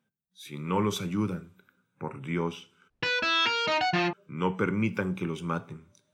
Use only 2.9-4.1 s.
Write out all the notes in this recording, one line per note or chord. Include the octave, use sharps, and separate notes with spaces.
B4
E4
A#4
D#4
F#5
F3